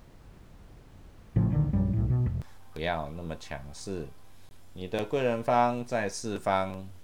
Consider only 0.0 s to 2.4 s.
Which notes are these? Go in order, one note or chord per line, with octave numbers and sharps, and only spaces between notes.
A1 A2 C#3 F3
D#1 A#1 D3 D#3
A#1 F#2 G3
B1 A2
B2
E1 C2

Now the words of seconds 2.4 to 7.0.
不要那么强势，你的贵人方在四方。